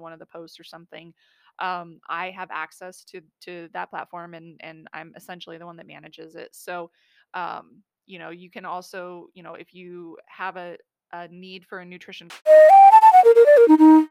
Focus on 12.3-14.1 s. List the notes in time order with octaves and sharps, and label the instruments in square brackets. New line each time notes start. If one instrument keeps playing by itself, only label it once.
[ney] D#5
G5
A5
A5
F#5
A#4
A#4
D5
A#4
D#4
D#4